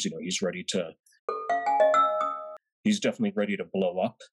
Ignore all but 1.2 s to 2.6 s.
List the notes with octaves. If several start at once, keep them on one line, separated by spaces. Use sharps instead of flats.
A4
F5
G#5
D#5
E6
D#6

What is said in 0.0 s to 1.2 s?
You know, he's ready to